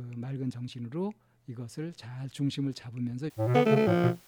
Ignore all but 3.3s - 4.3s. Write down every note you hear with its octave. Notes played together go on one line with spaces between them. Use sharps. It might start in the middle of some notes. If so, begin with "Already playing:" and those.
A2
B2
D3 B3
A3
C#3
A3
A2 F3
B2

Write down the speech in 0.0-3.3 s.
맑은 정신으로 이것을 잘 중심을 잡으면서